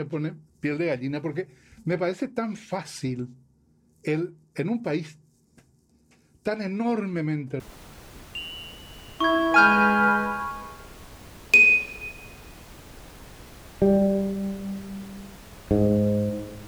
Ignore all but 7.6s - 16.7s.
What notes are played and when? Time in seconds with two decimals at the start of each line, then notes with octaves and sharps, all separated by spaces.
8.35 F7 F#7
9.20 E4 C#6 G#6
9.54 G#3 B4 G#5 F6 G6 D#7
11.54 D#7
13.82 G3
15.71 G#2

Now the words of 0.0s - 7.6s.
pone piel de gallina porque me parece tan fácil el, en un país tan enormemente